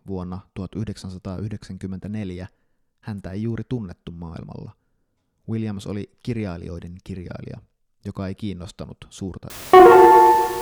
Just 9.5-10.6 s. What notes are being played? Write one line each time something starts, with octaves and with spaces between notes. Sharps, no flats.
F#4
F4
A#4
A5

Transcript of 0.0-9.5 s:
vuonna 1994, häntä ei juuri tunnettu maailmalla. Williams oli kirjailijoiden kirjailija, joka ei kiinnostanut suurta